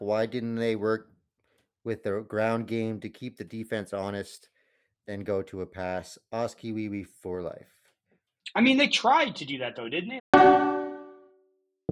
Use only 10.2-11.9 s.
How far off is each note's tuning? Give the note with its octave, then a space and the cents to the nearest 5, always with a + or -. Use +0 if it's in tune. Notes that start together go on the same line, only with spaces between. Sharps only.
D4 -15 F#4 +35 F#5 +0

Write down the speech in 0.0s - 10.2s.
Why didn't they work with the ground game to keep the defense honest, then go to a pass? Oskee wee wee for life. I mean, they tried to do that though, didn't they?